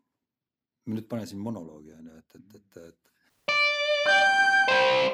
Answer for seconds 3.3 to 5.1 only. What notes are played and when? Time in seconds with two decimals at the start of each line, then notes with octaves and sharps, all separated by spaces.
3.49 D5
4.07 G5 G6
4.68 G3 C5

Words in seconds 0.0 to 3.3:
ma nüüd panen siin monoloogi onju, et, et, et, et,